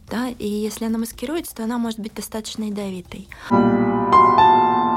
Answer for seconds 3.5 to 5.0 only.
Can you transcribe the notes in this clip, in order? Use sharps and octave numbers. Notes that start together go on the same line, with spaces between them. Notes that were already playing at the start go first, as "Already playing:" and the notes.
Already playing: B1 A#2 G3 B5
C6
A5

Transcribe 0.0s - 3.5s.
да, и если она маскируется, то она может быть достаточно ядовитой,